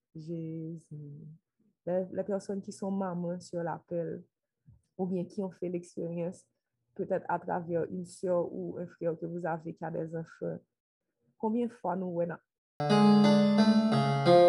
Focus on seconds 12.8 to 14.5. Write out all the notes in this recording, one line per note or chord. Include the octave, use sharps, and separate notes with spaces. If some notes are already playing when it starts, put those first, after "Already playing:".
Already playing: D3
G#3
D4
A3
C#3
F3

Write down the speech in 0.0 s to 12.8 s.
Jésus. Les, les personnes qui sont mamans sur l'appel, ou bien qui ont fait l'expérience, peut-être à travers une soeur ou un frère que vous avez qui a des enfants, combien de fois nous, ouais,